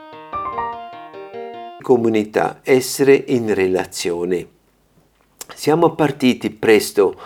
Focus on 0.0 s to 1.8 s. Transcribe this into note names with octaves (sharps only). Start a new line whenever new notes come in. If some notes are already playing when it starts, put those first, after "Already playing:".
Already playing: D#4
D#3
G3 D6
C6
A#3
A#5 D6
F4
D#3
G3
A#3
F4